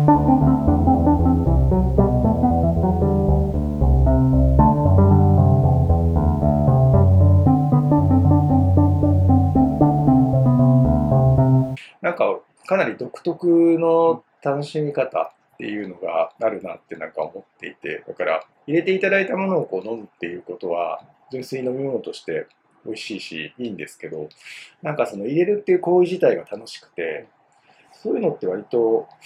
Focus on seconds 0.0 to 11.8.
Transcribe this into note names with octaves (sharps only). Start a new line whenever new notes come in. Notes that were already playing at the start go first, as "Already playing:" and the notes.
Already playing: D3
D4
D2
C4
D2
C4
E2 D4
C4
E2
D4
E2
C4
C2 E3
C2 F#3
B2 G3
E2 A3
B3
E2
E3
E2
F#3
D3 G3
D2
D2
C2
C3
C2
D3 A3
F#2
G3
D3
C3
E2
E2
D2
D2
C3
F#2 G3
D3
D3 C4
D3 B3
D4
F#2
C4
D3
D4
F#2 C4
D3 D4
F#2 D4
D3 C4
D2 C4
D3 D4
C3 C4
C3
B3
C3
D2
C3
C3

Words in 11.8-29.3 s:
なんかかなり独特の楽しみ方っていうのがあるなってなんか思っていてだから入れていただいたものをこう飲むっていうことは純粋飲み物として美味しいしいいんですけどなんかその入れるっていう行為自体が楽しくてそういうのって割と